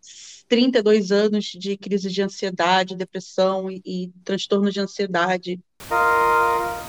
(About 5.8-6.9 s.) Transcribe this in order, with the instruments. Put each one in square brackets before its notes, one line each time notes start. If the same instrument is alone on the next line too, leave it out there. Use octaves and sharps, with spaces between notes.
[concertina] F4 A#4 D#5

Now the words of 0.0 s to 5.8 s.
32 anos de crise de ansiedade, depressão e, e transtorno de ansiedade.